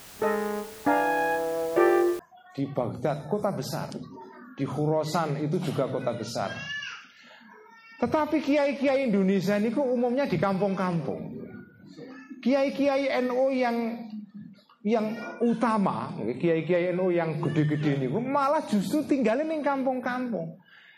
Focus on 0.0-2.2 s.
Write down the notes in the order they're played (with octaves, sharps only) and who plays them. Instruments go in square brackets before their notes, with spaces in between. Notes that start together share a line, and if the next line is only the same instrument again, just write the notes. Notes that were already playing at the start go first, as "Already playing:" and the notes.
[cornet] G#3 [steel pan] A4 D#5
[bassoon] E3 [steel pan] D4 F5 A#5 [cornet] G#5
[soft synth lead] F4 [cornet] G4 [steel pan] A4 D5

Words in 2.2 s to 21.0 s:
di Baghdad, kota besar. Di Khurasan itu juga kota besar. Tetapi kiai-kiai Indonesia ini kok umumnya di kampung-kampung. Kiai-kiai NU yang yang utama, kiai-kiai NU yang gede-gede ini malah justru tinggalin di kampung-kampung.